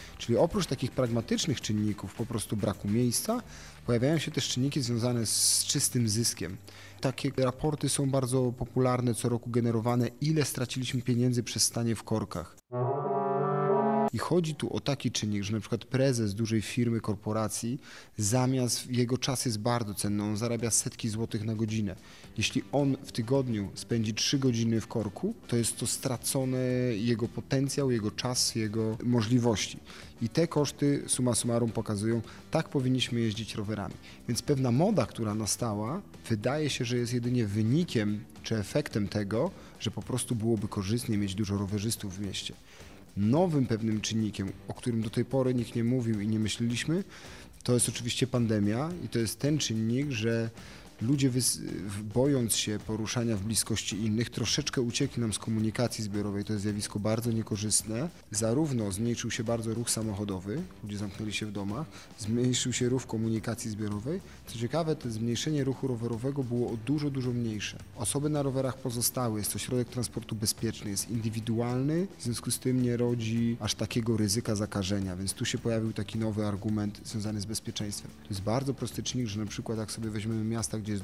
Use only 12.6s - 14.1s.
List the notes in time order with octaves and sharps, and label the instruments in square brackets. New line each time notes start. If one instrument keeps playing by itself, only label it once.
[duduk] B2
C#3
D3
[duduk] C#3 [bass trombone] G3
[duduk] D3
[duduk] C#3 [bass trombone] A3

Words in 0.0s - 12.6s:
Czyli oprócz takich pragmatycznych czynników, po prostu braku miejsca, Pojawiają się też czynniki związane z czystym zyskiem. Takie raporty są bardzo popularne, co roku generowane, ile straciliśmy pieniędzy przez stanie w korkach.